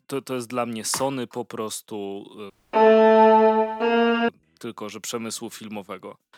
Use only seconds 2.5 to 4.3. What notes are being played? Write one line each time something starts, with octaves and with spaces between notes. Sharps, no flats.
A3
A#3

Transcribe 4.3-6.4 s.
y, tylko że przemysłu filmowego.